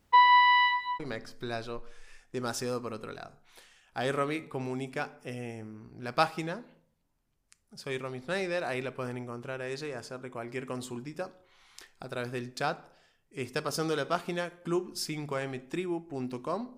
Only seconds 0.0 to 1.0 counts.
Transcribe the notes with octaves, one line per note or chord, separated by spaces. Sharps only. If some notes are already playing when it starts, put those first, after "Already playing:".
B5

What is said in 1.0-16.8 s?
y me explayo demasiado por otro lado. Ahí Romy comunica en la página. Soy Romy Schneider, ahí la pueden encontrar a ella y hacerle cualquier consultita a través del chat. Está pasando la página club5mtribu.com.